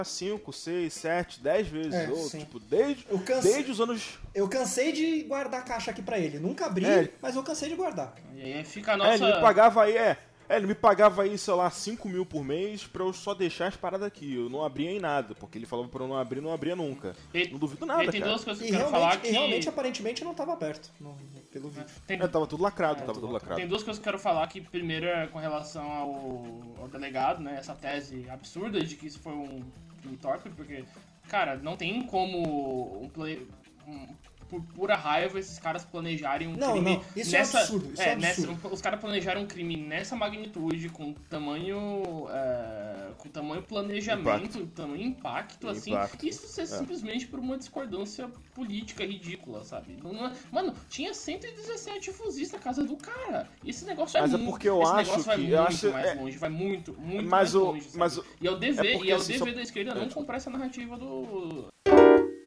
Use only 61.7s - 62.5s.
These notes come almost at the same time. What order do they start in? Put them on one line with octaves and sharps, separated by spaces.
G4 F#4 D4 E4 A#4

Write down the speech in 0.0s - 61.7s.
5, 6, 7, 10 vezes, É, ou sim. tipo, desde, Eu canse- desde os anos... Eu cansei de guardar a caixa aqui pra ele. Nunca abri, É. mas eu cansei de guardar. E aí fica a É, nossa. ele me pagava aí, é. É, ele me pagava aí, sei lá, 5 mil por mês pra eu só deixar as paradas aqui. Eu não abria em nada, porque ele falava pra eu não abrir, não abria nunca. E- não duvido e nada, tem cara. duas coisas que E eu quero realmente, falar que. e realmente, aparentemente, não tava aberto, no- pelo vídeo. tem, É, tava tudo lacrado, tava tudo lacrado. tem duas coisas que eu quero falar que primeiro é com relação ao, ao delegado, né? Essa tese absurda de que isso foi um crime torpe, porque, cara, não tem como um play. um- por pura raiva, esses caras planejarem um Não, crime não, isso é nessa, absurdo, isso é nessa- absurdo. os caras planejaram um crime nessa magnitude, com tamanho, é, com tamanho planejamento, tamanho impacto, assim. Impacto. Isso é simplesmente por uma discordância política ridícula, sabe? Não- é- Mano, tinha 117 fuzis na casa do cara. E esse negócio Mas é é muito. porque eu esse acho negócio vai que- muito eu acho- mais é- longe, vai muito, muito Mas mais o- longe. sabe? mas o- e é o dever, é e é o assim, dever só- da esquerda é. não comprar essa narrativa do,